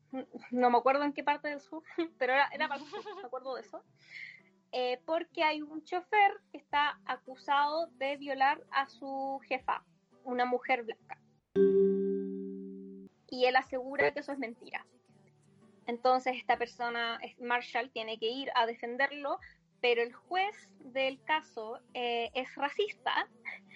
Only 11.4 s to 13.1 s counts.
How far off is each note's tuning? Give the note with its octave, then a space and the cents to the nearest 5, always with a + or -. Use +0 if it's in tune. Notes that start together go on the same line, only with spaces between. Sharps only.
G3 -30 C#4 +0 G4 +0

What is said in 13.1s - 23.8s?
y él asegura que eso es mentira. Entonces esta persona, Marshall, tiene que ir a defenderlo, pero el juez del caso eh, es racista